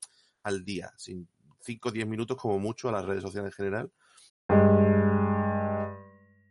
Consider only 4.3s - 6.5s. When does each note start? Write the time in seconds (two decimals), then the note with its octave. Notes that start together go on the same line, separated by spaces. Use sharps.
4.49 G2 G#3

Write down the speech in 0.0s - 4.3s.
al día, sin 5 o 10 minutos como mucho a las redes sociales en general.